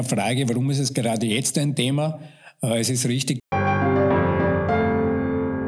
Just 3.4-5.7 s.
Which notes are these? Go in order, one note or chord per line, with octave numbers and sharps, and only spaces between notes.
G1 G5
G5
C3 F5
D5
F2
F2 D5
A3 F5